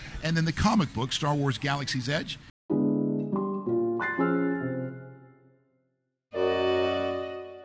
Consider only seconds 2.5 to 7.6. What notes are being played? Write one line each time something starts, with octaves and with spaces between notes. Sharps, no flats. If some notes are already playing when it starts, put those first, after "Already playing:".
D3 G#3 B3 D4 E4
G3 C6
A#2 F4
C6 F#6 A6 C7
F3 C#4 G#4 E6 F6
C3
F#2 F#4 D5 D#5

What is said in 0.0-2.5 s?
and then the comic book, Star Wars Galaxy's Edge.